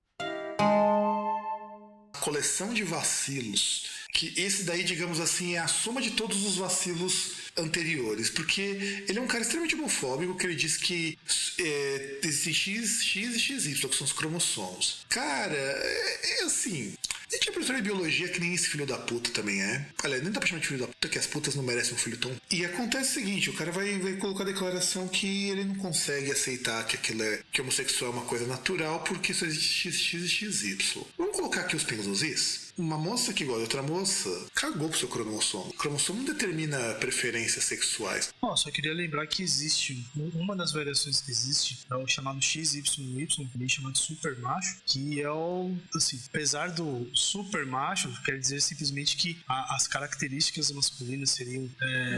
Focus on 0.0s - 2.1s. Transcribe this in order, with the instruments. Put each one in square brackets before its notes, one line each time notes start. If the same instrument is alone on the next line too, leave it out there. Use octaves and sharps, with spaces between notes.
[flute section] E4 G4 D#5 [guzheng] F5
[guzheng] G#3 [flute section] A5 C6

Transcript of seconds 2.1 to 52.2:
coleção de vacilos que esse daí, digamos assim, é a soma de todos os vacilos anteriores, porque ele é um cara extremamente homofóbico que ele diz que é, existe X, X e XY, que são os cromossomos. Cara, é, é assim. E tinha professor de biologia que nem esse filho da puta também é. Olha, nem dá pra chamar de filho da puta, que as putas não merecem um filho tão. E acontece o seguinte: o cara vai, vai colocar a declaração que ele não consegue aceitar que aquilo é. que homossexual é uma coisa natural porque só existe X, X XY. Vamos colocar aqui os pingos is? Uma moça que gosta de outra moça cagou pro seu cromossomo. O cromossomo não determina preferências sexuais. Oh, só queria lembrar que existe uma das variações que existe é o chamado XYY, também chamado super macho, que é o. assim, apesar do super macho quer dizer simplesmente que a, as características masculinas seriam é,